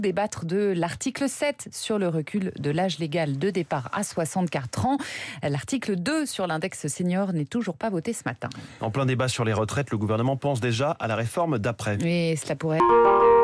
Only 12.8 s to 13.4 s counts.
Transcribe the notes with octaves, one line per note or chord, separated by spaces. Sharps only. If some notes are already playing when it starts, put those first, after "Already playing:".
Already playing: F4 G#5 A#5
A#3
G3
A#3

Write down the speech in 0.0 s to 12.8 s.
débattre de l'article 7 sur le recul de l'âge légal de départ à 64 ans. L'article 2 sur l'index senior n'est toujours pas voté ce matin. En plein débat sur les retraites, le gouvernement pense déjà à la réforme d'après. Et cela pourrait